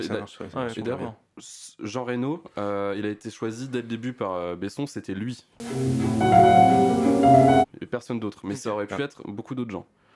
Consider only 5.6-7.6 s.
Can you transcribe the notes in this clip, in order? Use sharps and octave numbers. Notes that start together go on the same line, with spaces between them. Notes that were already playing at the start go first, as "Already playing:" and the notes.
Already playing: A#3
C3
A2
A2
F#3 F#5
F5
F#3
F#5
C4
G3
A#3
C#4
C3 F5
E5
G#3
F#5